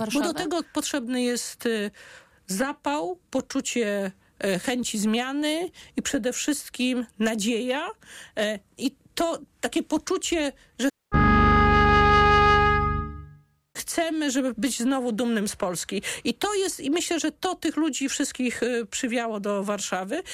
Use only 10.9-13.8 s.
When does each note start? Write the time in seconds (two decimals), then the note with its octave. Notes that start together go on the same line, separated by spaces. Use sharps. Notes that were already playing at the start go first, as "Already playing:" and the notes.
11.14 G1 D2 G#4